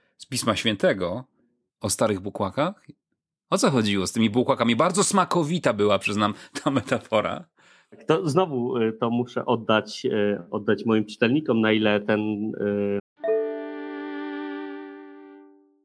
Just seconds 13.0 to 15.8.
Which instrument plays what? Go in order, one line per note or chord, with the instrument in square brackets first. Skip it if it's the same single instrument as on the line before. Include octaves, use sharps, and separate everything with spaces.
[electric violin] D4 G4 [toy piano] A4 E5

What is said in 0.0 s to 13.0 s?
z Pisma Świętego o starych bukłakach. O co chodziło z tymi bukłakami? Bardzo smakowita była, przyznam, ta metafora. To znowu y, to muszę oddać, y, oddać moim czytelnikom, na ile ten